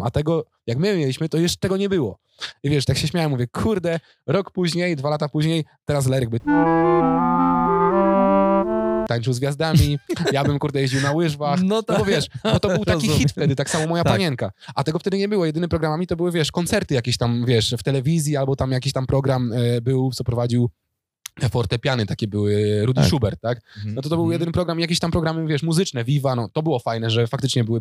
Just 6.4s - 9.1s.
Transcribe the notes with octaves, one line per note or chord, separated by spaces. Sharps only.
E3 D4
E4
F4
C4
F3 B3
C4
B3
G4
G4
G3 F4
E4
B3
D4
E4
A3 F4
F4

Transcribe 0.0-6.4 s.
a tego, jak my mieliśmy, to jeszcze tego nie było. I wiesz, tak się śmiałem, mówię, kurde, rok później, dwa lata później, teraz Lerek by